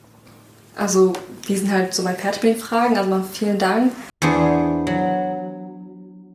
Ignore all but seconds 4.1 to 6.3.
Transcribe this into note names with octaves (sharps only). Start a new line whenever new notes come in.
E2 B3 D4 G#4 C5
F#3